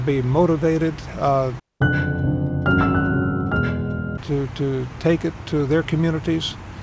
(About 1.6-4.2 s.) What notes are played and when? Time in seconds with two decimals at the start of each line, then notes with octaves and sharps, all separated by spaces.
1.80 F#1 F2 D3 F#6
2.23 F#1 F2 D3
2.66 G#1 F#2 C#3 F#3 F6
2.81 E6
2.94 F#6
3.09 G#1 F#2 C#3 F#3
3.51 E2 B2 G#3 F6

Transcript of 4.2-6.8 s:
to, to take it to their communities.